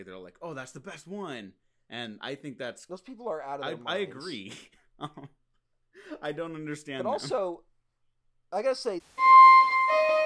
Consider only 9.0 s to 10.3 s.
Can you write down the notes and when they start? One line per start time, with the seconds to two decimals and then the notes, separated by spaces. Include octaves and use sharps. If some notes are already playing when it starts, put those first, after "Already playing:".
9.19 C6
9.89 D#5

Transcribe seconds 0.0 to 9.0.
They're like, oh, that's the best one, and I think that's. Those people are out of I, I agree. I don't understand. But them. also, I gotta say,